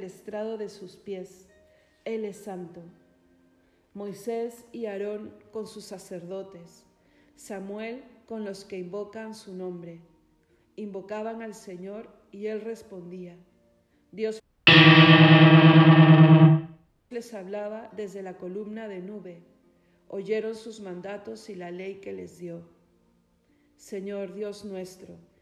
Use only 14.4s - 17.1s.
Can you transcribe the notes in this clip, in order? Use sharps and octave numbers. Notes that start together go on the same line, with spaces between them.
D#3 E3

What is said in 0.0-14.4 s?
el estrado de sus pies él es santo. Moisés y Aarón con sus sacerdotes, Samuel con los que invocan su nombre. Invocaban al Señor y Él respondía. Dios